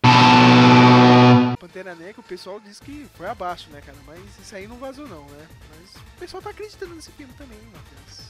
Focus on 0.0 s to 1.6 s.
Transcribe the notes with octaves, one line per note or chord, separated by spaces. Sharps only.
B2 A4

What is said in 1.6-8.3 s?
Pantera Negra, o pessoal disse que foi abaixo, né, cara? Mas isso aí não vazou não, né? Mas o pessoal tá acreditando nesse filme também, Matheus.